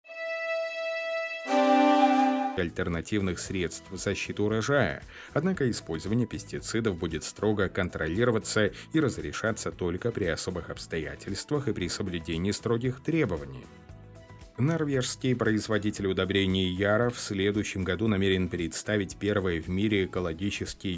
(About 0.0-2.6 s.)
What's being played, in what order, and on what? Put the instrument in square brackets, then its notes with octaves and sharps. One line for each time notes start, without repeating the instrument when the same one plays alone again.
[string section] E5
[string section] C4 D4 G4 [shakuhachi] G5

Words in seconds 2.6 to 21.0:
альтернативных средств защиты урожая. Однако использование пестицидов будет строго контролироваться и разрешаться только при особых обстоятельствах и при соблюдении строгих требований. Норвежский производитель удобрений Яра в следующем году намерен представить первое в мире экологически